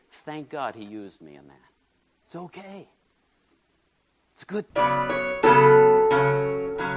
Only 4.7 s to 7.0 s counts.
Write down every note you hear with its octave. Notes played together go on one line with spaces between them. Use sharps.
C#3 F#3 B3 D5
C#5
C#3 F#3 B3 A4
C#3 F#3 C#4
C#3 F#3 C#4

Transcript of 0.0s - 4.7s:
thank God he used me in that. It's okay. It's a good